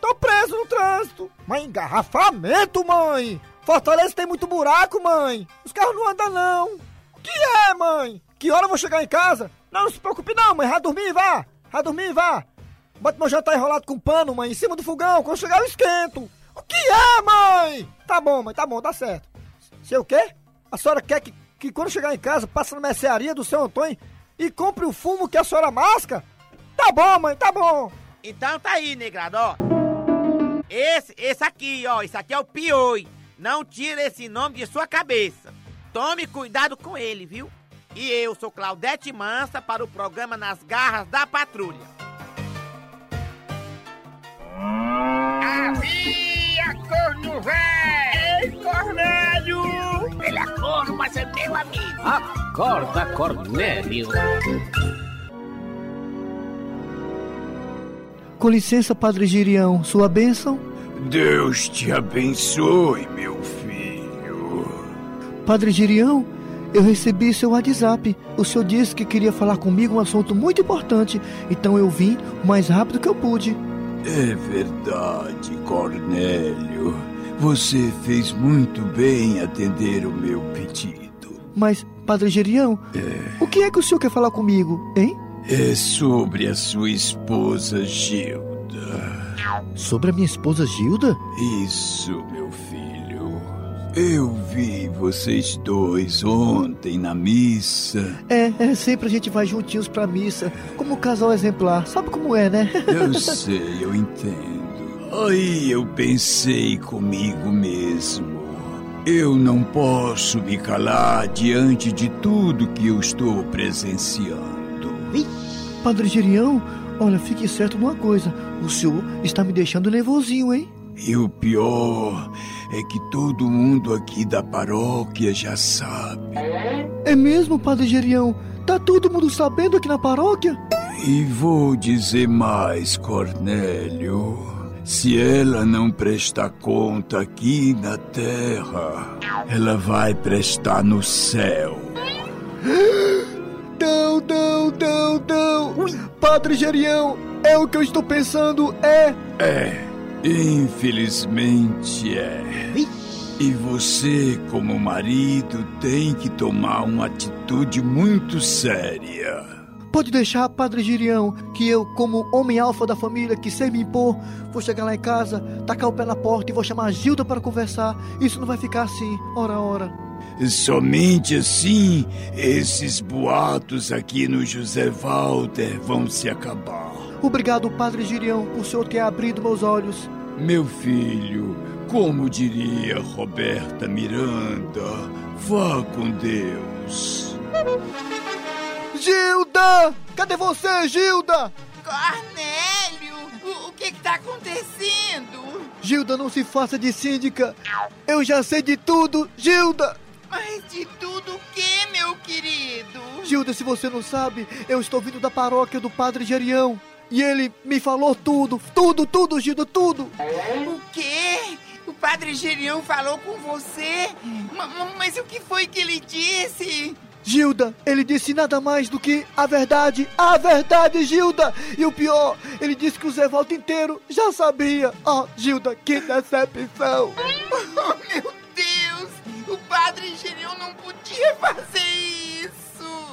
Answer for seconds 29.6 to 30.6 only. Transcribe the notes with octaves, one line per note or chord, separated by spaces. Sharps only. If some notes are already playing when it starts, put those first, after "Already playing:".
Already playing: C2 A#2 F3 G#3
E4
D#4
D4 E4
D#4
D4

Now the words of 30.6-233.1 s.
Esse, esse aqui, ó. Esse aqui é o Pioi. Não tira esse nome de sua cabeça. Tome cuidado com ele, viu? E eu sou Claudete Mansa para o programa Nas Garras da Patrulha. Havia corno véi! Ei, Cornélio! Ele é corno, mas é meu amigo. Acorda, Cornélio. Com licença, Padre Girião, sua bênção? Deus te abençoe, meu filho. Padre Girião, eu recebi seu WhatsApp. O senhor disse que queria falar comigo um assunto muito importante, então eu vim o mais rápido que eu pude. É verdade, Cornélio. Você fez muito bem atender o meu pedido. Mas, Padre Girião, o que é que o senhor quer falar comigo, hein? É sobre a sua esposa Gilda. Sobre a minha esposa Gilda? Isso, meu. Eu vi vocês dois ontem na missa. É, é, sempre a gente vai juntinhos pra missa, como um casal exemplar. Sabe como é, né? Eu sei, eu entendo. Aí eu pensei comigo mesmo. Eu não posso me calar diante de tudo que eu estou presenciando. Padre Girião, olha, fique certo numa coisa. O senhor está me deixando nervosinho, hein? E o pior é que todo mundo aqui da paróquia já sabe. É mesmo, Padre Girião? Tá todo mundo sabendo aqui na paróquia? E vou dizer mais, Cornélio. Se ela não prestar conta aqui na terra, ela vai prestar no céu. Não, não, não, não! Padre Gerião, é o que eu estou pensando, é. É, infelizmente é. E você, como marido, tem que tomar uma atitude muito séria. Pode deixar, Padre Girião, que eu, como homem alfa da família que sei me impor, vou chegar lá em casa, tacar o pé na porta e vou chamar a Gilda para conversar. Isso não vai ficar assim, ora, ora. Somente assim esses boatos aqui no José Walter vão se acabar. Obrigado, Padre Girião, por o senhor ter abrido meus olhos. Meu filho, como diria Roberta Miranda, vá com Deus. Gilda! Cadê você, Gilda? Cornélio, o, o que está acontecendo? Gilda, não se faça de síndica. Eu já sei de tudo, Gilda! Mas de tudo o que, meu querido? Gilda, se você não sabe, eu estou vindo da paróquia do Padre Gerião. E ele me falou tudo, tudo, tudo, Gilda, tudo. O quê? O Padre Gerião falou com você? Ma- Mas o que foi que ele disse? Gilda, ele disse nada mais do que a verdade, a verdade, Gilda! E o pior, ele disse que o Zé Volta inteiro já sabia. Oh, Gilda, que decepção! Oh, meu Deus! O Padre Gerião não podia fazer isso!